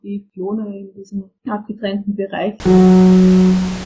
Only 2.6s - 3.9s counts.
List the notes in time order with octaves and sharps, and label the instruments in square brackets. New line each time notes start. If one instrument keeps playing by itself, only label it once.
[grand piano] F#3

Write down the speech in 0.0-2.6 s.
die Klone in diesem abgetrennten Bereich